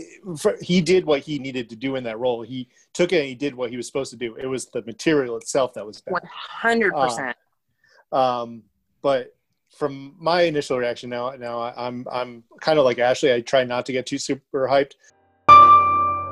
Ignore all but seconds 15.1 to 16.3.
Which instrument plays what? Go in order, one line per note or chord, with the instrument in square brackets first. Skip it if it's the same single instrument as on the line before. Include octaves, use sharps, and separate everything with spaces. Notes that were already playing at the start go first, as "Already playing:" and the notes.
[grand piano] D6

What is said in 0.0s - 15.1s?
for, he did what he needed to do in that role. He took it and he did what he was supposed to do. It was the material itself that was bad. One hundred percent. Um, but from my initial reaction now, now I- I'm I'm kind of like Ashley. I try not to get too super hyped,